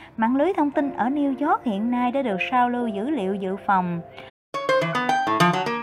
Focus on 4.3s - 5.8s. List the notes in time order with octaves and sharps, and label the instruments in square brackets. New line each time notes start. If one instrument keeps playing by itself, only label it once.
[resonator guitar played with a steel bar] C#5
C5
E3
B3
G5
A2
F3
F#3
A#3